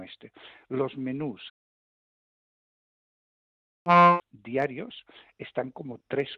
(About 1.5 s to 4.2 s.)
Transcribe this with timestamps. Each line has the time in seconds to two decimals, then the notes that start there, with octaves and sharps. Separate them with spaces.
3.88 F3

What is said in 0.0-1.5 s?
este, los menús